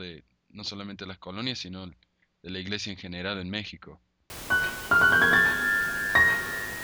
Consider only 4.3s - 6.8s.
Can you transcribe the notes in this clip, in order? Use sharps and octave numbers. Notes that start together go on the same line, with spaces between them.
F#6
F6
F#6
G6
G#6
A6
A#6